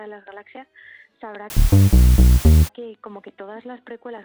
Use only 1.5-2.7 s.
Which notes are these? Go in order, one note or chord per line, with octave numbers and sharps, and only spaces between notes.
D1
G2
B1
B1
D#2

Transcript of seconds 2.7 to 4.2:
que como que todas las precuelas,